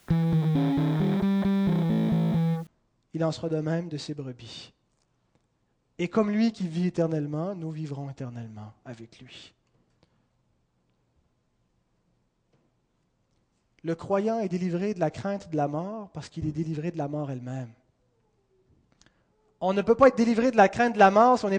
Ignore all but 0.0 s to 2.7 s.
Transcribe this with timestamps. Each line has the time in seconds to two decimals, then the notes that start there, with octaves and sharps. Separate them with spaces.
0.10 E3
0.32 D#3
0.55 C#4
0.77 D#3
1.00 G3
1.22 G3
1.45 G3
1.67 E3
1.89 A3
2.12 E3
2.34 E3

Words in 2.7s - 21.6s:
il en sera de même de ses brebis. Et comme lui qui vit éternellement, nous vivrons éternellement avec lui. Le croyant est délivré de la crainte de la mort parce qu'il est délivré de la mort elle-même. On ne peut pas être délivré de la crainte de la mort si on n'est